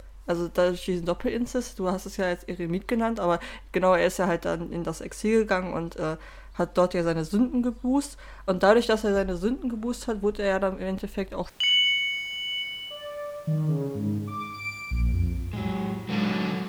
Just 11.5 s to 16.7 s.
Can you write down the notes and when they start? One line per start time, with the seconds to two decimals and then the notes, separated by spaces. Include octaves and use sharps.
11.60 C#7 F#7
12.90 D5
13.47 D#3
13.68 C#3
13.94 G#2
14.27 D6
14.53 D7
14.91 A#1
15.12 F2
15.53 A2 F#3 G#3
16.09 B2 D3 F#3 G#3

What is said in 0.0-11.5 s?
Also dadurch diesen Doppelinzest, du hast es ja als Eremit genannt, aber genau, er ist ja halt dann in das Exil gegangen und äh, hat dort ja seine Sünden geboost. Und dadurch, dass er seine Sünden geboost hat, wurde er ja dann im Endeffekt auch